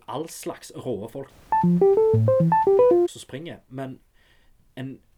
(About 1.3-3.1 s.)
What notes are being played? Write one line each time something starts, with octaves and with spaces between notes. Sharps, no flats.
A5
F3
G4
A4
A2
C5
E3
A5
G4
B4
F4